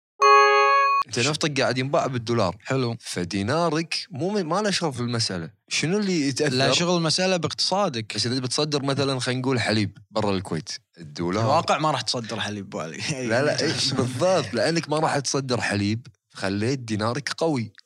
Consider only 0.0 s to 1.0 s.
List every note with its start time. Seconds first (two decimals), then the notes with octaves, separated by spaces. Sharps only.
0.22 G#4 C#5 C#6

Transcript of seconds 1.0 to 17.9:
أنت نفطك قاعد ينباع بالدولار. حلو. فدينارك مو ما له شغل في المسألة. شنو اللي يتأثر؟ لا شغل المسألة باقتصادك. بس إذا بتصدر مثلا خلينا نقول حليب برا الكويت الدولار. الواقع ما راح تصدر حليب بالي لا لا بالضبط؟ لأنك ما راح تصدر حليب خليت دينارك قوي.